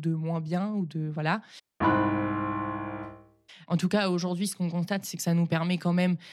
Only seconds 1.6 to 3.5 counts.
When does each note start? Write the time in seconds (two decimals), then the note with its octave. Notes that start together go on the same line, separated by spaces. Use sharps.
1.80 C2 G#2 B5 F#6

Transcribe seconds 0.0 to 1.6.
de moins bien ou de voilà.